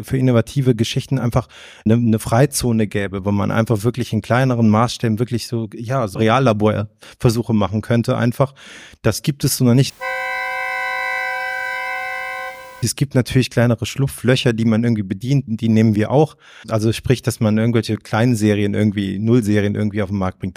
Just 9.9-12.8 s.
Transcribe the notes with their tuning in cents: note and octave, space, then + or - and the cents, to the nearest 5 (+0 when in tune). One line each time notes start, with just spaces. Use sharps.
C5 +0 F#5 +40 B5 +10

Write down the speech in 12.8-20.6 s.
Es gibt natürlich kleinere Schlupflöcher, die man irgendwie bedient, die nehmen wir auch. Also sprich, dass man irgendwelche kleinen Serien irgendwie, Nullserien irgendwie auf den Markt bringt.